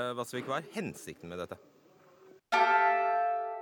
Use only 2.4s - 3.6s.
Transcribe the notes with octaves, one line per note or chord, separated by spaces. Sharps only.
G4 A4 E5 F5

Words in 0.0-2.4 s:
Vassvik, hva er hensikten med dette?